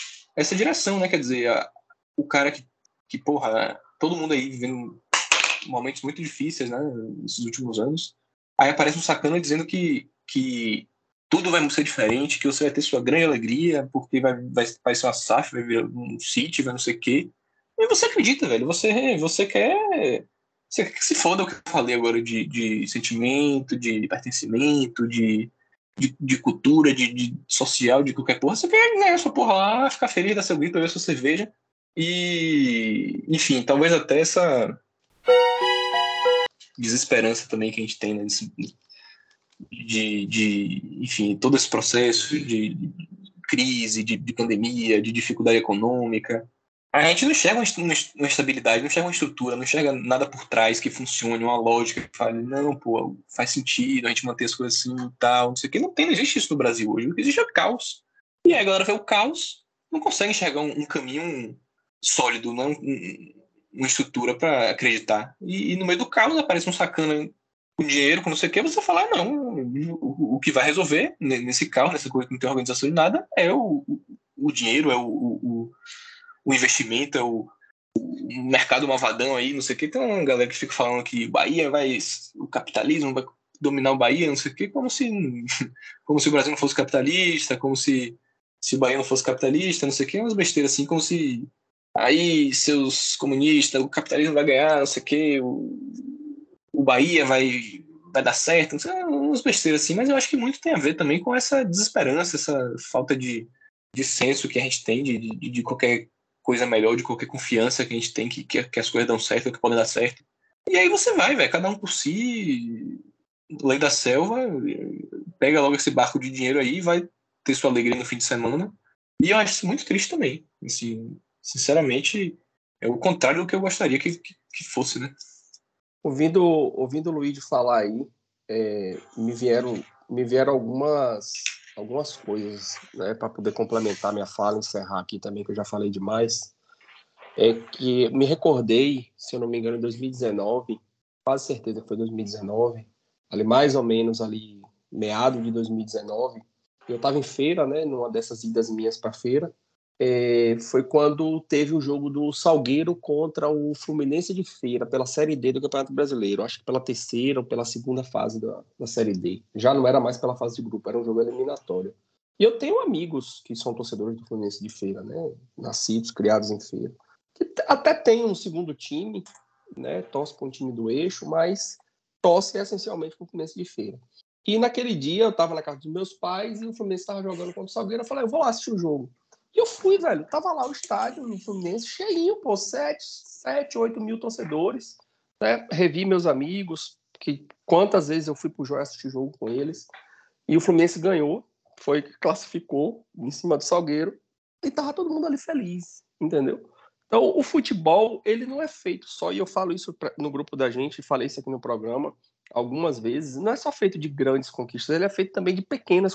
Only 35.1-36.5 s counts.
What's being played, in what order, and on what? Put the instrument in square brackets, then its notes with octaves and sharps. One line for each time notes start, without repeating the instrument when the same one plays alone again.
[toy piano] B4 [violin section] F#5 A#5
[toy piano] F#4 [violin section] G#5 B5
[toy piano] F5 [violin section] G#5 B5
[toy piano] B4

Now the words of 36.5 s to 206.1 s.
desesperança também que a gente tem né, de, de, enfim, todo esse processo de, crise, de, de pandemia, de dificuldade econômica, a gente não enxerga uma estabilidade, não enxerga uma estrutura, não enxerga nada por trás que funcione, uma lógica que fale, não, pô, faz sentido a gente manter as coisas assim e tal, não sei o que. Não tem, não existe isso no Brasil hoje. O que existe é caos. E aí a galera vê o caos, não consegue enxergar um, um caminho sólido, não, um, uma estrutura para acreditar. E, e, no meio do caos aparece um sacana com dinheiro, com não sei o que, você fala, ah, não, o, o, que vai resolver nesse caos, nessa coisa que não tem organização de nada, é o, o dinheiro, é o, o o investimento, é o, o mercado malvadão aí, não sei o que. Tem uma galera que fica falando que Bahia vai. O capitalismo vai dominar o Bahia, não sei o que, como se, como se o Brasil não fosse capitalista, como se, se o Bahia não fosse capitalista, não sei o que, umas besteiras assim, como se aí seus comunistas, o capitalismo vai ganhar, não sei o que, o, o Bahia vai, vai dar certo, não sei, umas besteiras assim, mas eu acho que muito tem a ver também com essa desesperança, essa falta de, de senso que a gente tem de, de, de qualquer coisa melhor, de qualquer confiança que a gente tem que, que, que as coisas dão certo, que podem dar certo. E aí você vai, velho, cada um por si, lei da selva, pega logo esse barco de dinheiro aí, vai ter sua alegria no fim de semana. E eu acho isso muito triste também. Assim, sinceramente, é o contrário do que eu gostaria que, que, que fosse, né? Ouvindo, ouvindo o Luigi falar aí, é, me vieram me vieram algumas algumas coisas, né, para poder complementar minha fala, encerrar aqui também, que eu já falei demais. É que me recordei, se eu não me engano, em 2019, quase certeza foi 2019, ali mais ou menos ali meado de 2019, eu estava em feira, né, numa dessas idas minhas para feira, é, foi quando teve o jogo do Salgueiro contra o Fluminense de Feira, pela Série D do Campeonato Brasileiro. Acho que pela terceira ou pela segunda fase da, da Série D. Já não era mais pela fase de grupo, era um jogo eliminatório. E eu tenho amigos que são torcedores do Fluminense de Feira, né? Nascidos, criados em Feira. Que até tem um segundo time, né? Torce para um time do eixo, mas torce essencialmente para o Fluminense de Feira. E naquele dia eu estava na casa dos meus pais e o Fluminense estava jogando contra o Salgueiro. Eu falei, eu vou lá assistir o jogo. E eu fui, velho. Tava lá o estádio no Fluminense cheinho, pô, 7, 7, 8 mil torcedores. Né? Revi meus amigos, que quantas vezes eu fui pro Joia assistir jogo com eles. E o Fluminense ganhou foi que classificou em cima do Salgueiro e tava todo mundo ali feliz, entendeu? Então, o futebol, ele não é feito só, e eu falo isso no grupo da gente, falei isso aqui no programa algumas vezes, não é só feito de grandes conquistas, ele é feito também de pequenas